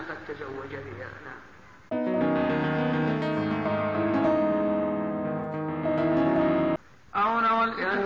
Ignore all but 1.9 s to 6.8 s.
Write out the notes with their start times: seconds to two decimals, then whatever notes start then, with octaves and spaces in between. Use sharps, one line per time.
1.91 B3 D#4
2.07 F#3
2.14 D#4
2.21 D#3 C#4
2.35 D#2
2.50 D#3
2.64 D#3
2.78 B3
2.93 D#3
3.07 A3
3.22 D#4
3.37 G#2
3.51 A3
3.65 G#2 D#4
3.80 A3
3.94 G#2 E4
4.09 A3 C#4
4.24 E2 D#4
4.38 G#3
4.52 G#3
4.67 E2
4.81 G#3
4.97 E2
5.10 E2
5.25 D#3
5.39 D#3
5.54 D#3
5.68 E2
5.83 E2 D#4
5.97 D#3 E4
6.12 E2
6.17 C#4
6.26 F#3
6.36 E2 D#4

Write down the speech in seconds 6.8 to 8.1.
أو نوى لأن